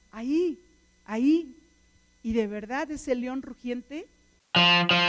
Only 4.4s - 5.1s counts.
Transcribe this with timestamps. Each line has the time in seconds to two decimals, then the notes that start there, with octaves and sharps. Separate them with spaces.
4.56 F3
4.91 F3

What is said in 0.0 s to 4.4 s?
ahí, ahí. Y de verdad ese león rugiente